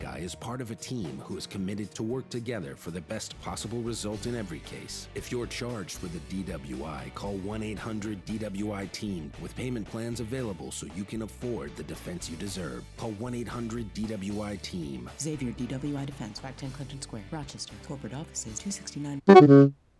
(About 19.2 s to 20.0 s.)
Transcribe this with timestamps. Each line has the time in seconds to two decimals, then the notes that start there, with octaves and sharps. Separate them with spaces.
19.28 G3
19.35 F#4
19.41 D3
19.47 C#3